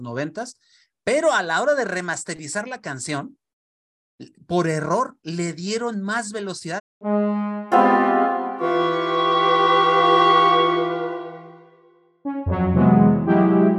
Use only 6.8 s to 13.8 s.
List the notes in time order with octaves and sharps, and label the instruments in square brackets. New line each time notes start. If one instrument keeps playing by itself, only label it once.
[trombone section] G#3
[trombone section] G#3 G4 [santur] B3 C4 F4
[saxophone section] E3 F4 [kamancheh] G4 [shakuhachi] B4 [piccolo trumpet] C#6
[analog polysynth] C#4
F2 F#3
C3 E3 F#3 G#3 B3
F#3 G#3 E4 G4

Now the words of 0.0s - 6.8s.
noventas. Pero a la hora de remasterizar la canción, por error le dieron más velocidad